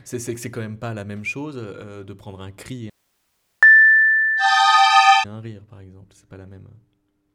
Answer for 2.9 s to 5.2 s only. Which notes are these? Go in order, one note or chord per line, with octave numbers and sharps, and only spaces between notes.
A6
G5 A5 D#6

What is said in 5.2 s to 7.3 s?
un rire, par exemple. C'est pas la même.